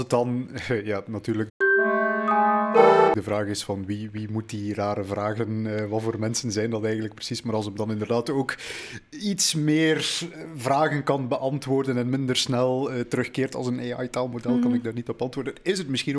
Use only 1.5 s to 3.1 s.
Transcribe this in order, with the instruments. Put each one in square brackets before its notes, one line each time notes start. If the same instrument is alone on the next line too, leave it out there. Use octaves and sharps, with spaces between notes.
[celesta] G4 G6
[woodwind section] G#3 A3
[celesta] G#5 D#6
[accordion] E3 G3 A4 [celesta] A#4 G5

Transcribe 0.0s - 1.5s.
het dan, ja, natuurlijk